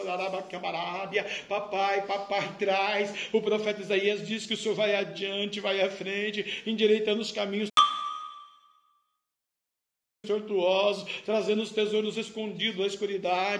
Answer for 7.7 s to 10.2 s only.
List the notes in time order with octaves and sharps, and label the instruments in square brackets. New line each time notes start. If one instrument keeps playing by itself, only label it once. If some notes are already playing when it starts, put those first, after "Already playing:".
[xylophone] D6 D#6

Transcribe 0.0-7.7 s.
cabarábia. Papai, papai, traz. O profeta Isaías diz que o Senhor vai adiante, vai à frente, endireitando os caminhos